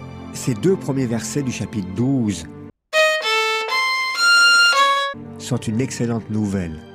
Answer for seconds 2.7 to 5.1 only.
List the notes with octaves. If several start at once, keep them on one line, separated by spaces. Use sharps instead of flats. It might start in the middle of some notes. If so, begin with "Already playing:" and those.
D#5
A4
C6
F6
C#5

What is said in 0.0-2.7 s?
ces deux premiers versets du chapitre 12